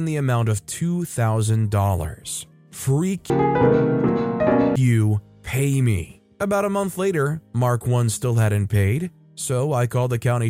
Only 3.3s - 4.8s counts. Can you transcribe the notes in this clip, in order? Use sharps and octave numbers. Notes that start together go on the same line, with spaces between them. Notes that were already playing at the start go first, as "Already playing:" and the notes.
Already playing: C#3 F3 A#3 G4
G#4
B4
C3 D#3 F#3 A3 A#4
A#2 F#3 A#3
D#5
B2 F#3 A#3 C#4 D5